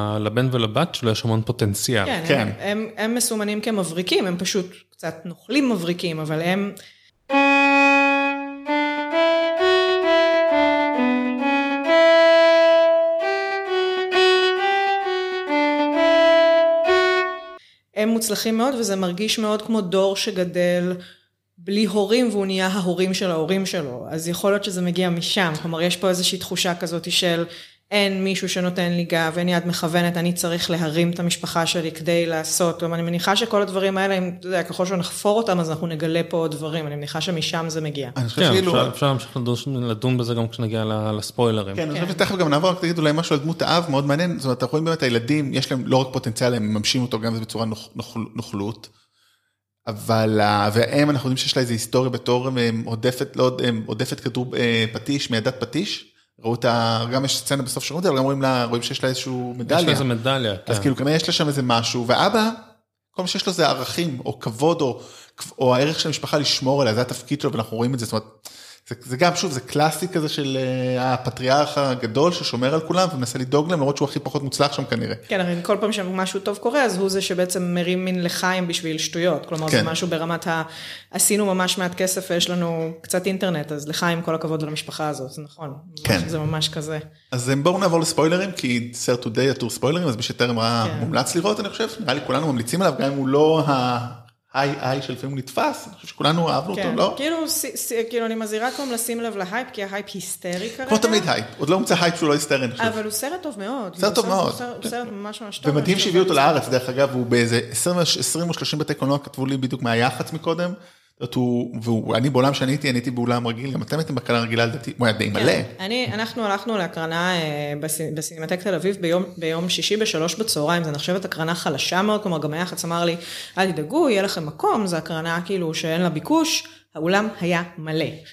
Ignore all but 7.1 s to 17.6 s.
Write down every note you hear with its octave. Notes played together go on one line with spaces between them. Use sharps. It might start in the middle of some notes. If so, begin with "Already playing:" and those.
C#4
D4
E4
F#4
E4
D4
B3
C#4
E4
G4
F#4
F#4
G4
F#4
D4
E4
F#4